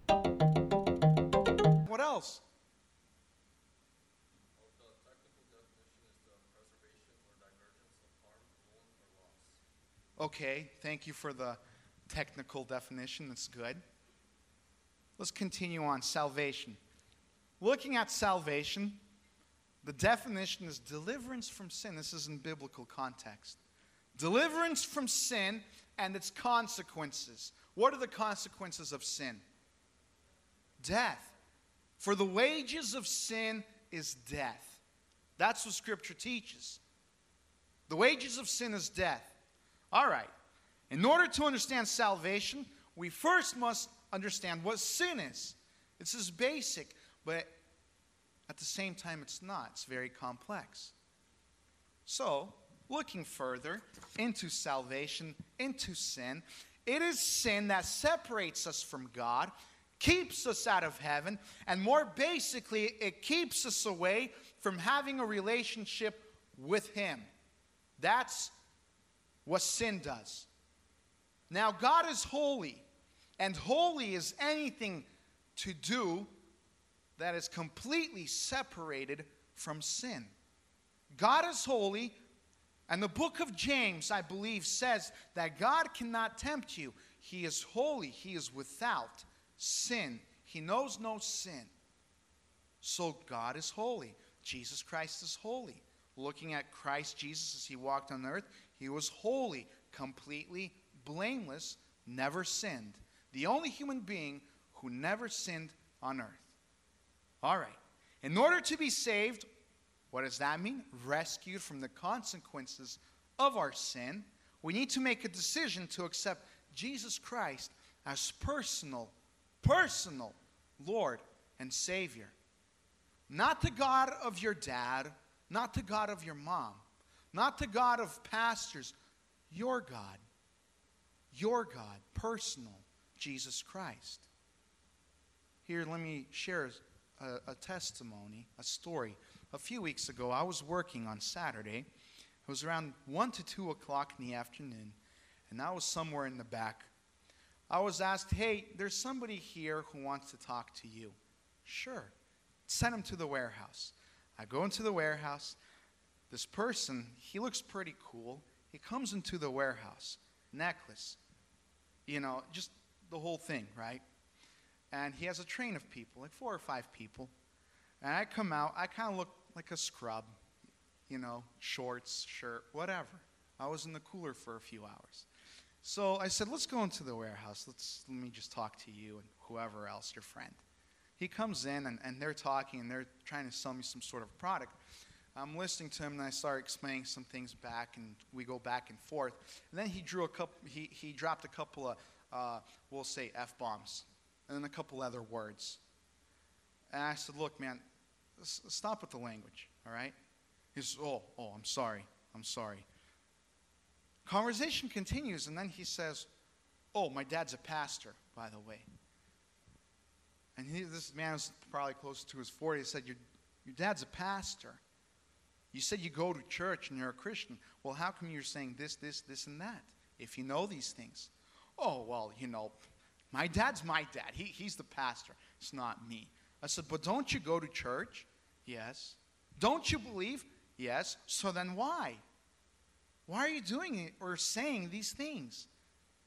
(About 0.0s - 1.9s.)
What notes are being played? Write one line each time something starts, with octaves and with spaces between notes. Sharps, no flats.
G3 D#4 G4
F2
D#3
F2
G3
F2
D#3
F2
G3 C5
F2 A#4
G#4
D#3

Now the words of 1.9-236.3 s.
What else? Okay, thank you for the technical definition. That's good. Let's continue on. Salvation. Looking at salvation, the definition is deliverance from sin. This is in biblical context. Deliverance from sin and its consequences. What are the consequences of sin? Death. For the wages of sin is death. That's what Scripture teaches. The wages of sin is death. All right. In order to understand salvation, we first must understand what sin is. It's as basic, but at the same time, it's not. It's very complex. So, looking further into salvation, into sin, it is sin that separates us from God, keeps us out of heaven, and more basically, it keeps us away from having a relationship with Him. That's what sin does. Now, God is holy, and holy is anything to do that is completely separated from sin. God is holy, and the book of James, I believe, says that God cannot tempt you. He is holy, He is without sin, He knows no sin. So God is holy. Jesus Christ is holy. Looking at Christ Jesus as He walked on earth, He was holy, completely blameless, never sinned. The only human being who never sinned on earth. All right. In order to be saved, what does that mean? Rescued from the consequences of our sin. We need to make a decision to accept Jesus Christ as personal, personal Lord and Savior. Not the God of your dad, not the God of your mom, not the God of pastors, your God. Your God, personal, Jesus Christ. Here, let me share a, a, testimony, a story. A few weeks ago, I was working on Saturday. It was around 1 to 2 o'clock in the afternoon, and I was somewhere in the back. I was asked, Hey, there's somebody here who wants to talk to you. Sure. Send him to the warehouse. I go into the warehouse. This person, he looks pretty cool. He comes into the warehouse, necklace, you know, just the whole thing, right? And he has a train of people, like four or five people. And I come out, I kind of look like a scrub, you know, shorts, shirt, whatever. I was in the cooler for a few hours. So I said, let's go into the warehouse. Let's, let me just talk to you and whoever else, your friend. He comes in and, and they're talking and they're trying to sell me some sort of product. I'm listening to him and I start explaining some things back and we go back and forth. And then he drew a couple, he, he dropped a couple of, uh, we'll say F bombs and then a couple other words. And I said, Look, man, stop with the language. All right? He says, Oh, oh, I'm sorry. I'm sorry. Conversation continues, and then he says, Oh, my dad's a pastor, by the way. And he, this man was probably close to his 40s. He said, your, your dad's a pastor. You said you go to church and you're a Christian. Well, how come you're saying this, this, this, and that if you know these things? Oh, well, you know, my dad's my dad. He, he's the pastor. It's not me. I said, But don't you go to church? Yes. Don't you believe? Yes. So then why? Why are you doing it or saying these things?